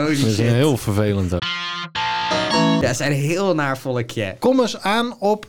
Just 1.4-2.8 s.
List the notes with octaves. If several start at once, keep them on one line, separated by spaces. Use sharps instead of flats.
F3
F3 A#3 A5
F#2 D#4
E3 A3 C#4 C#5 A#5 C#6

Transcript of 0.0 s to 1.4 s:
Dat is heel vervelend ook.